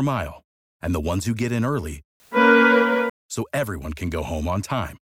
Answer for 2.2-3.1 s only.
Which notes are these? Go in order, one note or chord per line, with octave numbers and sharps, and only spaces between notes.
A#3 C#4 A#4 B4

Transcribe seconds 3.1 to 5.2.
so everyone can go home on time,